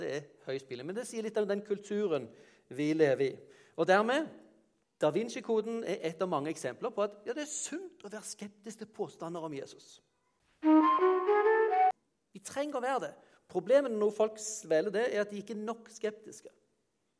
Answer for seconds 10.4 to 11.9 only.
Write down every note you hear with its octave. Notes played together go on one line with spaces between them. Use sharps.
D#4
C6
F#4
G#4
A4
F#5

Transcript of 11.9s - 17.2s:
Vi trenger å være det. Problemet når folk svelger det, er at de ikke er nok skeptiske.